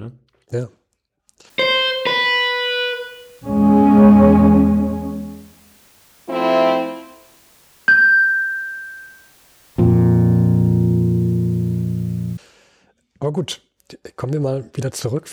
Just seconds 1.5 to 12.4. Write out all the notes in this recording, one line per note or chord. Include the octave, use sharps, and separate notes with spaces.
C5
B4
E2 G#3 C#4
F3 A3 C4 E4
G6
F2 A#2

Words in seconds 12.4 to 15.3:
Aber gut, kommen wir mal wieder zurück.